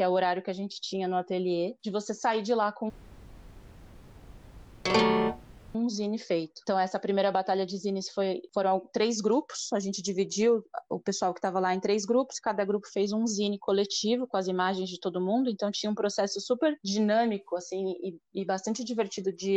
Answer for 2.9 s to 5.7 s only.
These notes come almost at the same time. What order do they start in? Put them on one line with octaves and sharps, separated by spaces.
F#3 G3 A3 D#3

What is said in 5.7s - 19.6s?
um zine feito. Então, essa primeira batalha de zines foi, foram três grupos, a gente dividiu o pessoal que estava lá em três grupos, cada grupo fez um zine coletivo com as imagens de todo mundo, então tinha um processo super dinâmico, assim, e, e bastante divertido de